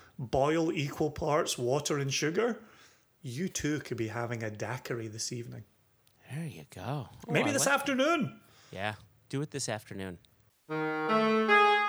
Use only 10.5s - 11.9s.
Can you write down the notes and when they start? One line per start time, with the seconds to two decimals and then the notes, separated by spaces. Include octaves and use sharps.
10.70 D#3
11.08 A3
11.49 G#4